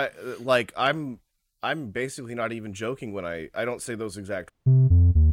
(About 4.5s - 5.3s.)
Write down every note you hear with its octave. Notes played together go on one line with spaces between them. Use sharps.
C3
F2
D#2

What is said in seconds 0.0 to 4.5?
uh, like I'm I'm basically not even joking when I I don't say those exact